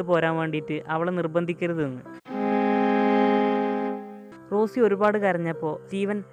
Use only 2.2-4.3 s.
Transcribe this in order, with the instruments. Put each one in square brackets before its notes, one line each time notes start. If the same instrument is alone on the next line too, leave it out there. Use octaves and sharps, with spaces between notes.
[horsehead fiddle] G#3 C4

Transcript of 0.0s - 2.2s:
പോരാൻ വേണ്ടിയിട്ട് അവളെ നിർബന്ധിക്കരുതെന്ന്.